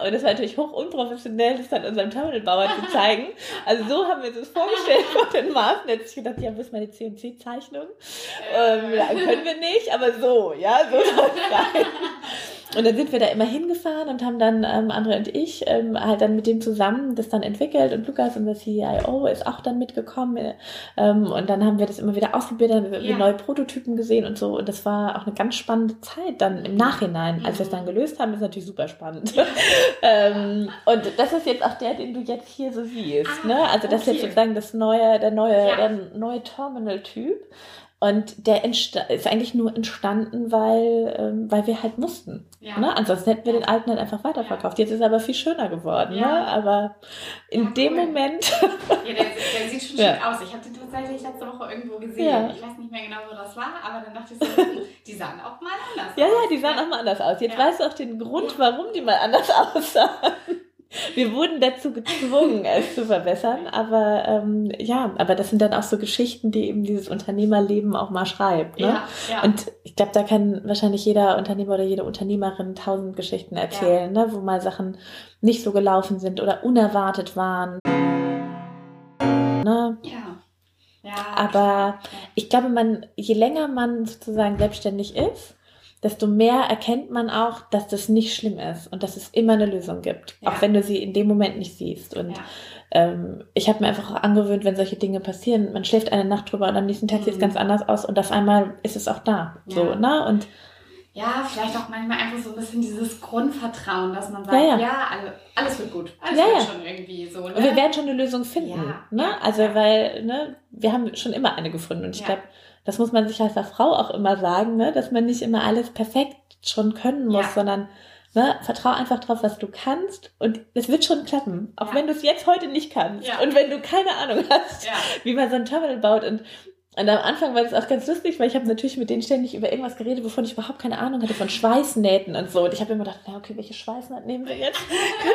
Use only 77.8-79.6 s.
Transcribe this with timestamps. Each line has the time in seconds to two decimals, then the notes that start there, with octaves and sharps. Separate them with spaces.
77.85 C#3 F3 B3
79.20 B2 A#3 C#4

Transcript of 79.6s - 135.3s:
Ne? Ja. Ja, Aber ich glaube, man, je länger man sozusagen selbstständig ist, desto mehr erkennt man auch, dass das nicht schlimm ist und dass es immer eine Lösung gibt, ja. auch wenn du sie in dem Moment nicht siehst. Und ja. Ähm, ich habe mir einfach auch angewöhnt, wenn solche Dinge passieren, man schläft eine Nacht drüber und am nächsten Tag mhm. sieht es ganz anders aus und auf einmal ist es auch da. Ja. So, ne? Und ja, vielleicht auch manchmal einfach so ein bisschen dieses Grundvertrauen, dass man sagt, ja, ja. ja alles wird gut. Alles ja, wird schon irgendwie so. Ne? Wir werden schon eine Lösung finden. Ja, ne? Also, weil ne, wir haben schon immer eine gefunden. Und ich glaube, das muss man sich als Frau auch immer sagen, ne? dass man nicht immer alles perfekt schon können muss, sondern ne, vertrau einfach drauf, was du kannst und es wird schon klappen. Auch ja. wenn du es jetzt heute nicht kannst ja. und wenn du keine Ahnung hast, wie man so ein Terminal baut. Und und am Anfang war das auch ganz lustig, weil ich habe natürlich mit denen ständig über irgendwas geredet, wovon ich überhaupt keine Ahnung hatte, von Schweißnähten und so. Und ich habe immer gedacht, na okay, welche Schweißnaht nehmen wir jetzt?